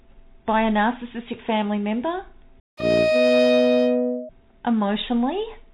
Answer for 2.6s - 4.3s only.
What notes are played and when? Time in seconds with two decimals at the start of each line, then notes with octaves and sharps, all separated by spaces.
2.80 A#1 D#5
3.14 B3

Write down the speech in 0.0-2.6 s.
by a narcissistic family member,